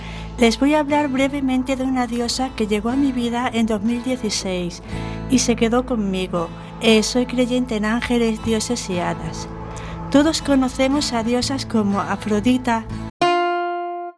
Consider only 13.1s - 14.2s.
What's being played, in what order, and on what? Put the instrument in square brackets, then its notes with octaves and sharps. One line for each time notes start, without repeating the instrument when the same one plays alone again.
[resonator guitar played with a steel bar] F4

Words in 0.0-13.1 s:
Les voy a hablar brevemente de una diosa que llegó a mi vida en 2016 y se quedó conmigo. eh, soy creyente en ángeles, dioses y hadas. Todos conocemos a diosas como Afrodita,